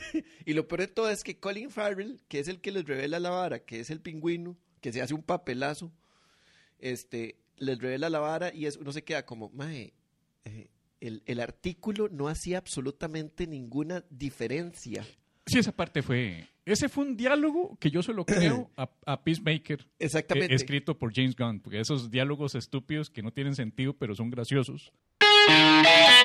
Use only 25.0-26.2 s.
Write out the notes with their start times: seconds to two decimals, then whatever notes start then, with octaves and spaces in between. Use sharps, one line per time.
25.22 G#4
25.48 D#3
25.85 E5 G#5
26.07 B3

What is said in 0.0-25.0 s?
Y lo peor de todo es que Colin Farrell, que es el que les revela la vara, que es el pingüino, que se hace un papelazo, este, les revela la vara y es, uno se queda como, mae, eh, el, el artículo no hacía absolutamente ninguna diferencia. Sí, esa parte fue. Ese fue un diálogo que yo se lo creo a, a Peacemaker. Exactamente. eh, escrito por James Gunn. Porque esos diálogos estúpidos que no tienen sentido, pero son graciosos.